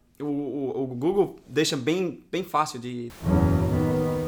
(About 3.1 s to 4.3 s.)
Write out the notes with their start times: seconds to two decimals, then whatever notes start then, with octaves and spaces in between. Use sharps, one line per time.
3.23 F#1 E2 A2 C#3 F#3 C#4
3.68 D#2 D#3 B3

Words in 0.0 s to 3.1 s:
o, o, o, Google deixa bem, bem fácil de.